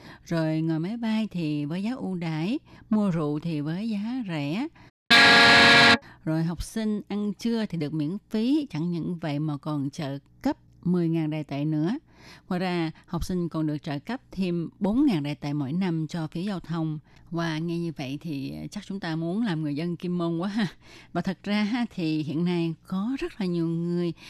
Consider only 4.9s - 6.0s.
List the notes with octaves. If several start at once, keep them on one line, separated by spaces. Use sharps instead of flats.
A#3 C#4